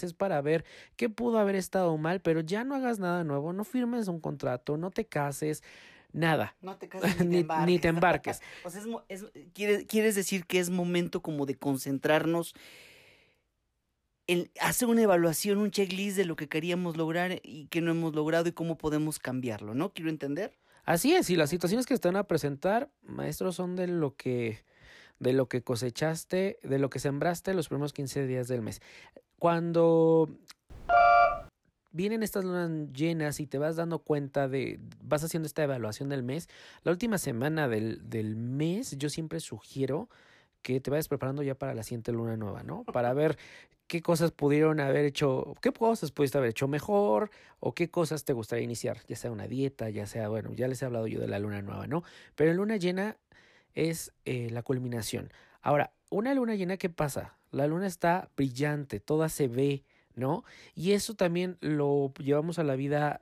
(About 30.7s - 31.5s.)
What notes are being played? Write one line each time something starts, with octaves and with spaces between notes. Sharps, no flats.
D5 E5 F5 D6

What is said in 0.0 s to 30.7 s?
es para ver qué pudo haber estado mal, pero ya no hagas nada nuevo, no firmes un contrato, no te cases, nada. No te cases ni, te ni, te embarques. o sea, es, es, ¿quieres, quieres decir que es momento como de concentrarnos en hacer una evaluación, un checklist de lo que queríamos lograr y que no hemos logrado y cómo podemos cambiarlo, ¿no? Quiero entender. Así es, y las situaciones que están a presentar, maestros, son de lo que de lo que cosechaste, de lo que sembraste los primeros 15 días del mes. Cuando